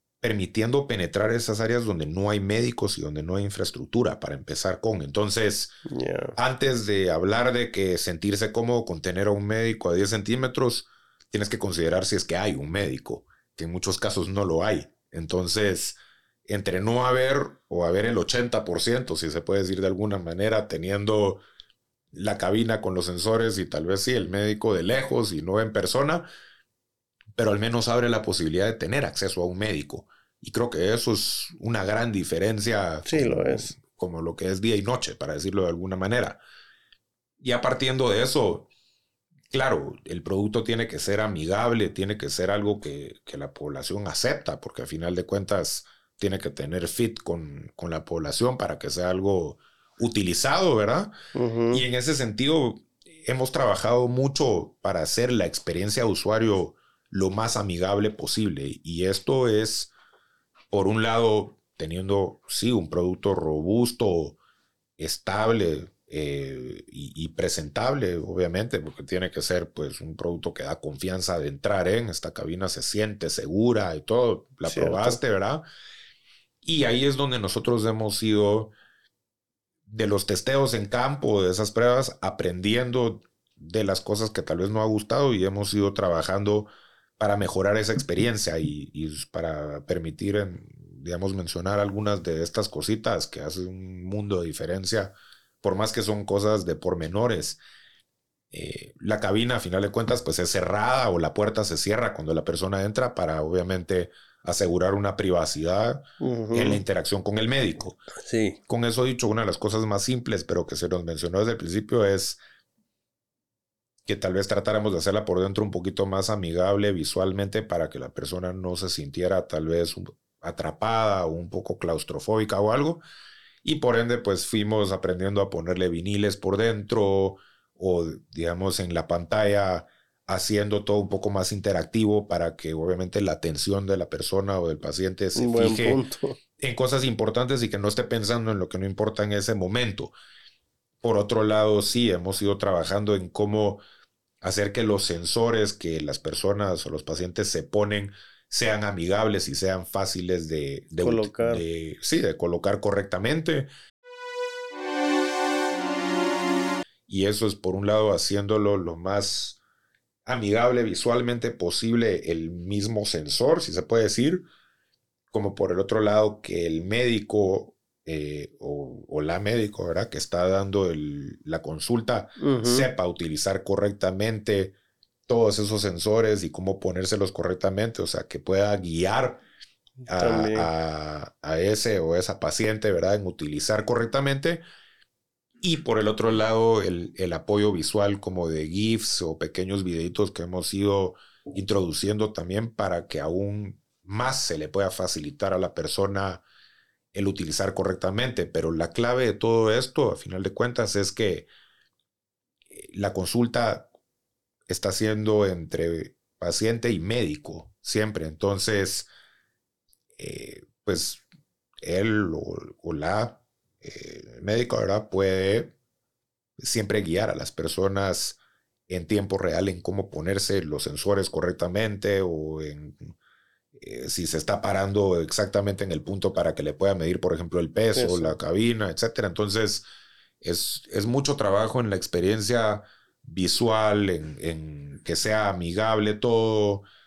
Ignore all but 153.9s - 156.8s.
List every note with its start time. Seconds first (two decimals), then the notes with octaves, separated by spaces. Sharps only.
154.03 B4
154.70 D4 F#4 C5 F#5 G5 A5
155.68 F#3 C#4 D4 F4 A#5 C6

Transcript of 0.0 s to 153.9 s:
permitiendo penetrar esas áreas donde no hay médicos y donde no hay infraestructura para empezar con. Entonces, antes de hablar de que sentirse cómodo con tener a un médico a 10 centímetros, tienes que considerar si es que hay un médico, que en muchos casos no lo hay. Entonces, entre no haber o haber el 80%, si se puede decir de alguna manera, teniendo la cabina con los sensores y tal vez sí el médico de lejos y no en persona, pero al menos abre la posibilidad de tener acceso a un médico. Y creo que eso es una gran diferencia. Sí, lo es. Como lo que es día y noche, para decirlo de alguna manera. Ya partiendo de eso, claro, el producto tiene que ser amigable, tiene que ser algo que, la población acepta, porque al final de cuentas tiene que tener fit con, la población para que sea algo utilizado, ¿verdad? Y en ese sentido, hemos trabajado mucho para hacer la experiencia de usuario lo más amigable posible. Y esto es, por un lado, teniendo, sí, un producto robusto, estable eh, y, presentable, obviamente, porque tiene que ser pues un producto que da confianza de entrar en, esta cabina se siente segura y todo, la probaste, ¿verdad? Y ahí es donde nosotros hemos ido de los testeos en campo, de esas pruebas, aprendiendo de las cosas que tal vez no ha gustado y hemos ido trabajando para mejorar esa experiencia y, para permitir, digamos, mencionar algunas de estas cositas que hacen un mundo de diferencia, por más que son cosas de pormenores. Eh, la cabina, a final de cuentas, pues es cerrada o la puerta se cierra cuando la persona entra para, obviamente, asegurar una privacidad en la interacción con el médico. Sí. Con eso dicho, una de las cosas más simples, pero que se nos mencionó desde el principio, es que tal vez tratáramos de hacerla por dentro un poquito más amigable visualmente para que la persona no se sintiera tal vez atrapada o un poco claustrofóbica o algo. Y por ende, pues fuimos aprendiendo a ponerle viniles por dentro o, digamos, en la pantalla, haciendo todo un poco más interactivo para que obviamente la atención de la persona o del paciente se fije en cosas importantes y que no esté pensando en lo que no importa en ese momento. Por otro lado, sí, hemos ido trabajando en cómo hacer que los sensores que las personas o los pacientes se ponen sean amigables y sean fáciles de, colocar. sí, de colocar correctamente.